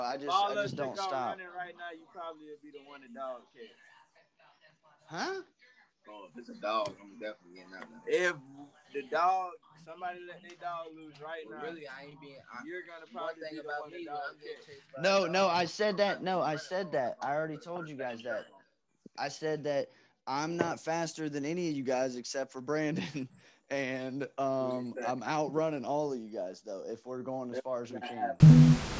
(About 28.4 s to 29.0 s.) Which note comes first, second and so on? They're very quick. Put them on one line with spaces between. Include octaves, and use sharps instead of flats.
D#3 D3 B3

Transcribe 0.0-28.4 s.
I just. all I us just don't stop. running right now, you probably would be the one that dog catch. Huh? Oh, if it's a dog, I'm definitely getting out there. If the dog, somebody let their dog lose right But now, really, I ain't being. I, you're gonna one probably thing be the about me, that when dog I'm getting catch. chased by No, no. I said that. No, I said that. I already told you guys that. I said that I'm not faster than any of you guys except for Brandon, and um, I'm outrunning all of you guys though. If we're going as far as we can.